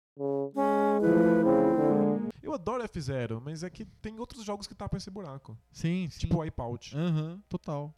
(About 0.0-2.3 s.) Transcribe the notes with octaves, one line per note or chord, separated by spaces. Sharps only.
C#3
G#3 C#4
E3 F3 A3 E4 B4
C#3 C4
D3 G#3 A#3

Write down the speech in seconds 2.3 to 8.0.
eu adoro F0, mas é que tem outros jogos que tapam esse buraco. Sim, sim. Tipo o Wipeout. Aham, total.